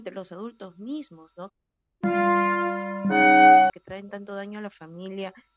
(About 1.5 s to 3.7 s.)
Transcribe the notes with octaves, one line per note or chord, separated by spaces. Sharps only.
G3 F4
C#3 D#4 F#5